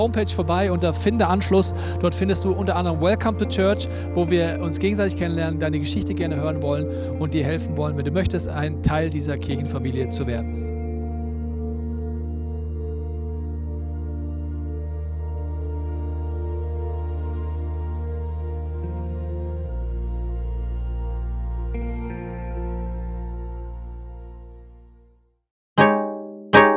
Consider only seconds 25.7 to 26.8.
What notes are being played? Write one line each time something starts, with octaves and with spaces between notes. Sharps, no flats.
G#3 D#4 G4 C#5
G#3 D#4 G4 C#5